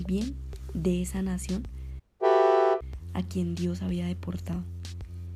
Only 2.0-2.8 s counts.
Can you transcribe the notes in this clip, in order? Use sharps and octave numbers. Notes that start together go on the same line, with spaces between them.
F#4 G4 A4 B4 E5 G5